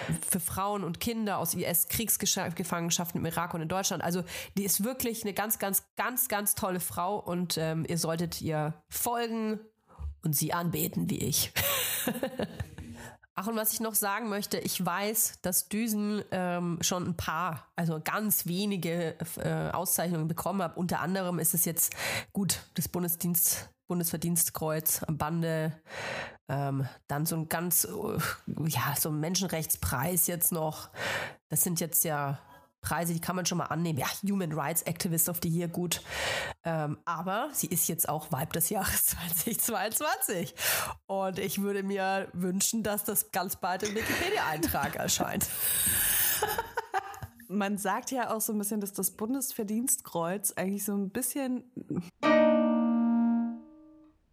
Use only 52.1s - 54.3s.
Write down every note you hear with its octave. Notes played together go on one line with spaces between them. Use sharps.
A#3 D4 D#4 D#5